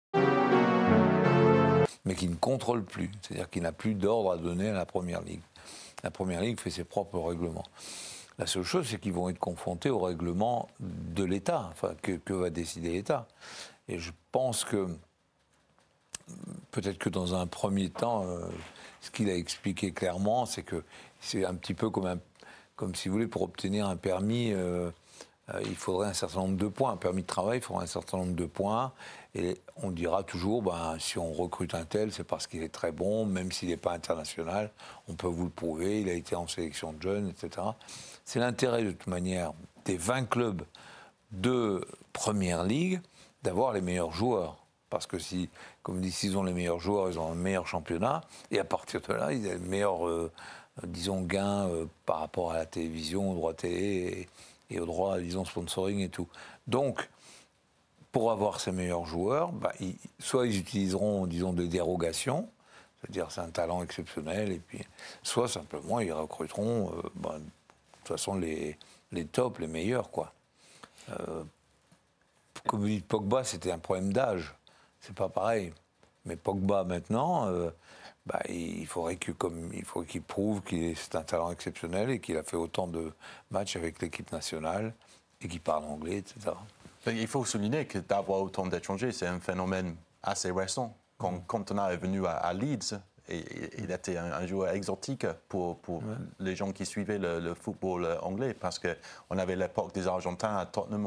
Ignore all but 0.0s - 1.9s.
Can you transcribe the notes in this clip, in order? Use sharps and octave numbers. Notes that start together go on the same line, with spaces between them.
E2 C#3 F#3 G4
B2 F#3 A#3 F#4
F#2 D#3 F#3 A3
F#2 C#3 F3 A3 A4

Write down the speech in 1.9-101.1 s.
mais qui ne contrôle plus. C'est-à-dire qu'il n'a plus d'ordre à donner à la Première Ligue. La Première Ligue fait ses propres règlements. La seule chose, c'est qu'ils vont être confrontés au règlement de l'État, enfin, que, va décider l'État? Et je pense que peut-être que dans un premier temps, euh, ce qu'il a expliqué clairement, c'est que c'est un petit peu comme, un, comme si vous voulez, pour obtenir un permis, euh, euh, il faudrait un certain nombre de points. Un permis de travail, il faudrait un certain nombre de points. Et on dira toujours, ben, si on recrute un tel, c'est parce qu'il est très bon, même s'il n'est pas international, on peut vous le prouver, il a été en sélection de jeunes, etc. C'est l'intérêt de toute manière des 20 clubs de Première Ligue d'avoir les meilleurs joueurs. Parce que si, comme dit, s'ils ont les meilleurs joueurs, ils ont un meilleur championnat. Et à partir de là, ils ont le meilleur, euh, disons, gain euh, par rapport à la télévision, au droit télé et, au droit, disons, sponsoring et tout. Donc, pour avoir ces meilleurs joueurs, bah, soit ils utiliseront, disons, des dérogations, c'est-à-dire c'est un talent exceptionnel, et puis, soit simplement ils recruteront euh, bah, toute façon, les, les tops, les meilleurs, quoi. Euh, comme dites, Pogba, c'était un problème d'âge. C'est pas pareil. Mais Pogba, maintenant, euh, bah, il faudrait qu'il qu prouve qu'il c'est un talent exceptionnel et qu'il a fait autant de matchs avec l'équipe nationale et qu'il parle anglais, etc. Il faut souligner que d'avoir autant d'étrangers, c'est un phénomène assez récent. Quand. Cantona est venu à Leeds, il était un, joueur exotique pour, pour les gens qui suivaient le, football anglais parce qu'on avait l'époque des Argentins à Tottenham